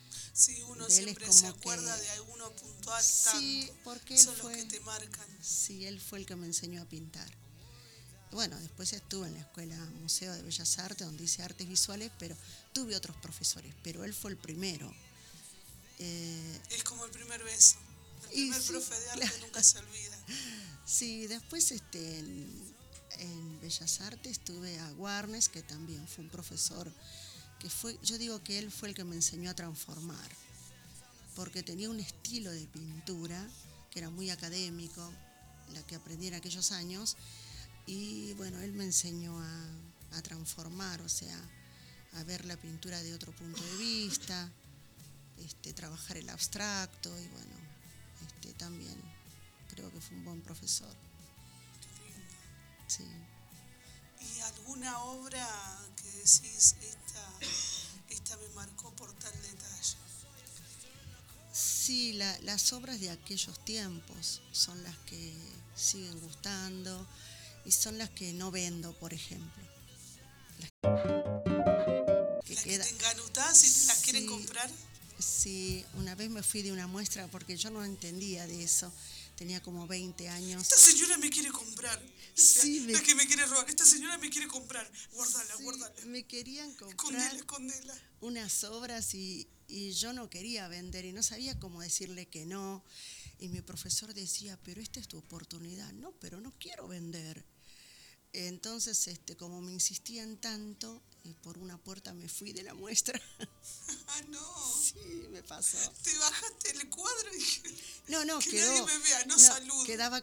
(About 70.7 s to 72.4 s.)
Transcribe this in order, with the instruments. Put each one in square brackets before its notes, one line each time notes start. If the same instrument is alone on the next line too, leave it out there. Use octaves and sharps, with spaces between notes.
[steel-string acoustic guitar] G#2 [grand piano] D5
[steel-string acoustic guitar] G3 D4
G#2
G3 D4
[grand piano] F5
[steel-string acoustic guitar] G3 [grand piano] D#5
[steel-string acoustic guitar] C4 G4 C5
[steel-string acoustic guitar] G3 [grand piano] D5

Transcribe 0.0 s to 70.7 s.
Sí, uno de él es siempre como se acuerda que- de alguno puntual Sí, tanto. porque él Son fue- los que te marcan. sí, él fue el que me enseñó a pintar. Bueno, después estuve en la Escuela Museo de Bellas Artes, donde hice artes visuales, pero tuve otros profesores, pero él fue el primero. Eh, Es como el primer beso. El primer sí, profe de arte claro. nunca se olvida. Sí, después este, en, en Bellas Artes tuve a Warnes, que también fue un profesor que fue, yo digo que él fue el que me enseñó a transformar, porque tenía un estilo de pintura que era muy académico, la que aprendí en aquellos años, y bueno, él me enseñó a, transformar, o sea, a ver la pintura de otro punto de vista, este, trabajar el abstracto, y bueno, este, también creo que fue un buen profesor. Sí. ¿Y alguna obra que decís, esta, esta me marcó por tal detalle? Sí, la- las obras de aquellos tiempos son las que siguen gustando y son las que no vendo, por ejemplo. Las